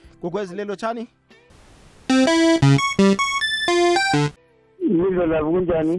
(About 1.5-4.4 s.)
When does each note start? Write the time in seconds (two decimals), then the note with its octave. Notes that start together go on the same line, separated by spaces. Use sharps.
2.10 C4
2.27 E4
2.62 C#3
2.78 C#6
2.99 G3
3.19 C#6
3.41 A6
3.68 F4
3.96 G5
4.14 D3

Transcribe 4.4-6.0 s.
Yizwe labo kunjani?